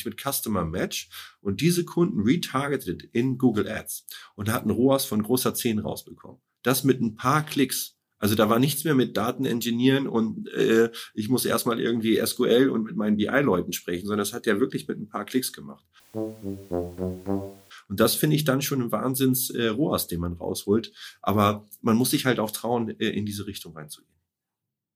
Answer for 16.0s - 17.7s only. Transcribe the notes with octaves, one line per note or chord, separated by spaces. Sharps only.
A2
G2
F2
F#2
G2